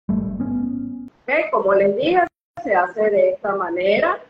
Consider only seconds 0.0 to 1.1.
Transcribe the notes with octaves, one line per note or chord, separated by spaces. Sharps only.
G#1 G3 A3
G#1
G#1 B3 C#4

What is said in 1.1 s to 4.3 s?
Como les dije, se hace de esta manera.